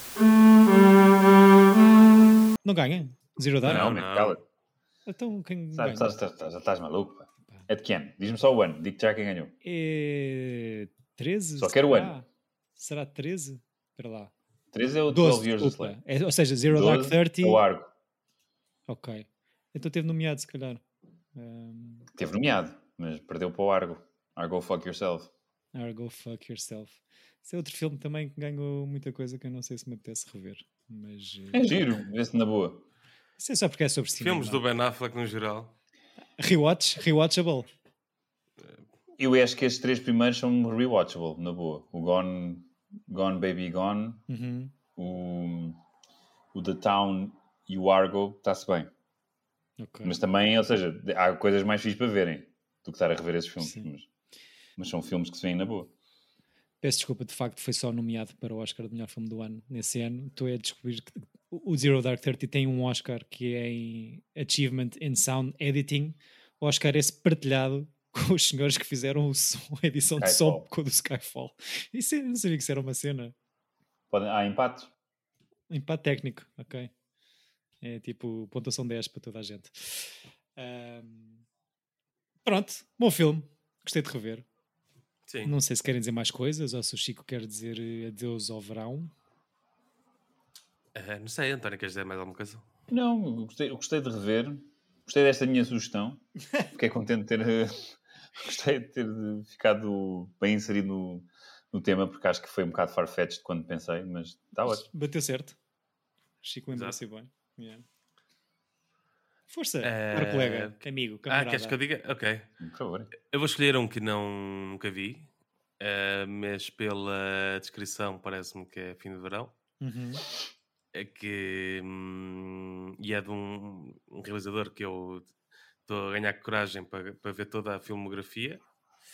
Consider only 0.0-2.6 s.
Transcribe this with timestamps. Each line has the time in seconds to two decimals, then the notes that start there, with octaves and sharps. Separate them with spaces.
0.17 A3
0.69 G3
1.22 G3
1.75 A3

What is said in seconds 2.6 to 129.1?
Não ganha? Zero Dark? não, não. cala. Então quem Sabe, ganha? estás, estás, estás, já estás maluco? pá. É de que ano? Diz-me só o ano. Digo já quem ganhou. É 13? Só quero o será? ano. Será 13? Espera lá. 13 é o 12, 12 Years a. Slave. É, ou seja, Zero Dark 12 Thirty. é o Argo. Ok. Então teve nomeado, se calhar. Um, Teve nomeado, mas perdeu para o Argo. Argo Fuck Yourself. Argo Fuck Yourself. Esse é outro filme também que ganhou muita coisa que eu não sei se me apetece rever. Mas eh, É giro, vê-se na boa. isso é só porque é sobre cinema. Filmes do Ben Affleck no geral. Rewatch, rewatchable. Eu acho que estes três primeiros são rewatchable, na boa. O Gone, Gone Baby Gone, Uhum. o, o The Town e o Argo, está-se bem. Ok. Mas também, ou seja, há coisas mais fixas para verem do que estar a rever esses filmes. Mas, mas são filmes que se veem na boa. Peço desculpa, de facto, foi só nomeado para o Oscar de melhor filme do ano nesse ano. Estou a descobrir que o Zero Dark Thirty tem um Oscar que é em Achievement in Sound Editing. O Oscar esse partilhado com os senhores que fizeram o som, a edição de som Skyfall. com o do Skyfall. Isso eu não sabia que isso era uma cena. Podem, há empate. Empate técnico, ok. É tipo pontuação 10 para toda a gente. Ahm, pronto, bom filme. Gostei de rever. Sim. Não sei se querem dizer mais coisas ou se o Chico quer dizer eh, adeus ao verão. Eh, não sei, António, queres dizer mais alguma coisa? Não, eu gostei, eu gostei de rever. Gostei desta minha sugestão. Fiquei contente de ter. Gostei de ter ficado bem inserido no, no tema, porque acho que foi um bocado farfetched quando pensei, mas está ótimo. Bateu certo. Chico lembrou-se bem. Yeah. Força, caro colega, amigo, Ah, camarada. queres que eu diga? Ok. Por favor. Eu vou escolher um que não, nunca vi, eh, mas pela descrição parece-me que é fim de verão. Uhum. É que. hum, e é de um, um realizador que eu estou a ganhar coragem para, para ver toda a filmografia,